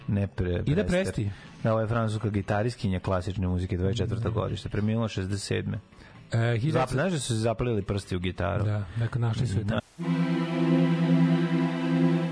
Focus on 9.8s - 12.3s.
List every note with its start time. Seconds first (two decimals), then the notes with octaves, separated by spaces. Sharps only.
9.97 E3 F3 C4 E4